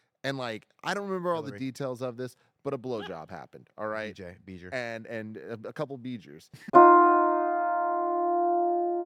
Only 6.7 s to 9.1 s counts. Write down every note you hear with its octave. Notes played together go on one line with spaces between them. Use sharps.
D#4 F4 F#5 D#6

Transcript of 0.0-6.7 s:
and like I don't remember all the details of this, but a blowjob happened. All right, BJ, Beeger. and and a, a couple Beegers,